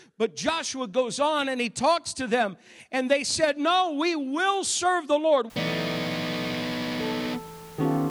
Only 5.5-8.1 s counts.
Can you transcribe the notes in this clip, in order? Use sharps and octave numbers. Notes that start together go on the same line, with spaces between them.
E3 A3 B3 D#4 D5
A4
D#3 B3 C#4 F4 G4 A4